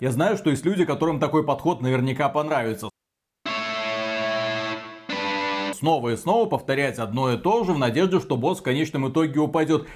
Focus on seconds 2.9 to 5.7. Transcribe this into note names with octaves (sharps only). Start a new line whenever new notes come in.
E4 C#5
D4 B4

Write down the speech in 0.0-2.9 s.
Я знаю, что есть люди, которым такой подход наверняка понравится.